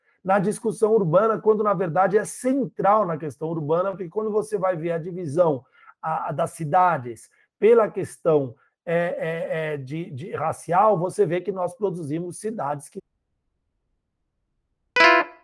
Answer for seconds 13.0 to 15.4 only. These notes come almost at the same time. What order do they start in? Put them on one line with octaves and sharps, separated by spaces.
B4 E4 F4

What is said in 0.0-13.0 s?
na discussão urbana, quando na verdade é central na questão urbana, porque quando você vai ver a divisão a, a das cidades pela questão é, é, é, de, de, racial, você vê que nós produzimos cidades que